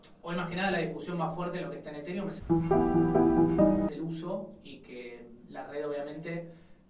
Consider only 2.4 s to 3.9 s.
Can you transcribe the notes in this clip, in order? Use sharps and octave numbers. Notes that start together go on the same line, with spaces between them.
E3
B3 E4 G4
E3
B3 E4 G4
E3
G3 D#4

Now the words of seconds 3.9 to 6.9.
el uso y que la red obviamente